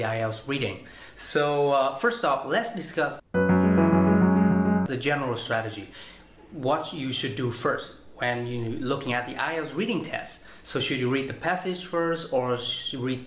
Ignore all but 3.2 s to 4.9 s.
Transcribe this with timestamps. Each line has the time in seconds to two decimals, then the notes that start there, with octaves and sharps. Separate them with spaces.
3.34 F#2 B4
3.49 F#2
3.63 G#3
3.78 E3
3.92 F#2
4.07 G#3
4.21 F#2
4.36 G#3
4.51 F#2
4.65 G#3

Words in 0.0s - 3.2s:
IELTS reading. So, uh, first off, let's discuss